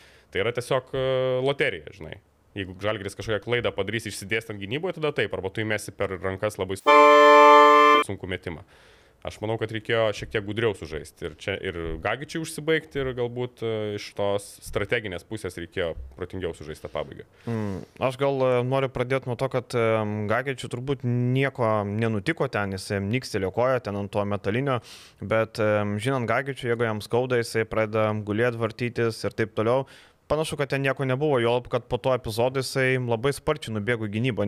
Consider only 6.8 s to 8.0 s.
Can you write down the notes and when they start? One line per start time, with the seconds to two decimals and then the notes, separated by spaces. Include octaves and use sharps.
6.87 D4 A4 D5 C6 D6